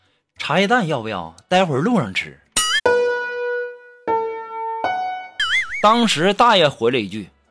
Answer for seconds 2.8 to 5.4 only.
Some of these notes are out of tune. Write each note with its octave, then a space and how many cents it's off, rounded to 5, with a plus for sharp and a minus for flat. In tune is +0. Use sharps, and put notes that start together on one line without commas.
B4 -30
A4 +40
F#5 +0